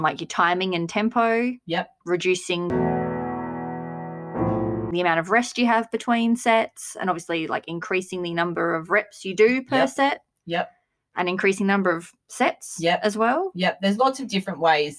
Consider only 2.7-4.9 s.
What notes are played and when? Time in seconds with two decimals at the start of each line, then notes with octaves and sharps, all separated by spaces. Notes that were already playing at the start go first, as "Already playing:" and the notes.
Already playing: E2 B2 F#3 A3
4.35 B1 A2 F3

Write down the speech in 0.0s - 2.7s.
like your timing and tempo, Yep. reducing